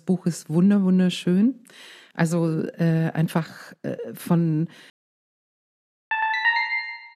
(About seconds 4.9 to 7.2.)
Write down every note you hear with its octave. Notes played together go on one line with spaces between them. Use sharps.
A5
A5
B6
A#5
C7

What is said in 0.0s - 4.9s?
Buch ist wunder, wunderschön. Also äh, einfach äh, von